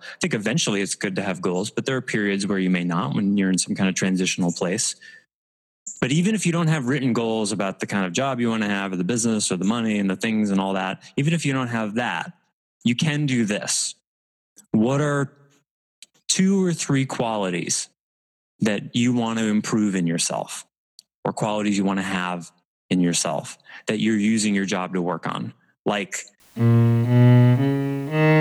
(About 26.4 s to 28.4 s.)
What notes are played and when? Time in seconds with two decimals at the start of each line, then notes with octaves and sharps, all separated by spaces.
26.57 A#2
27.08 B2
27.60 C#3
28.11 D#3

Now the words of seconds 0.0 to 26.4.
I think eventually it's good to have goals, but there are periods where you may not when you're in some kind of transitional place. But even if you don't have written goals about the kind of job you want to have or the business or the money and the things and all that, even if you don't have that, you can do this. What are two or three qualities that you want to improve in yourself or qualities you want to have in yourself that you're using your job to work on. Like,